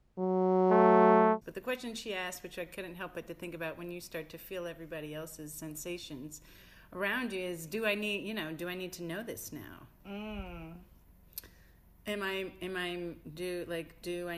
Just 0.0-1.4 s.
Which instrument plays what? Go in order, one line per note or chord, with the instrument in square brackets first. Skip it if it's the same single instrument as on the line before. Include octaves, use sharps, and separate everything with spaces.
[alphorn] F#3
[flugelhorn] A3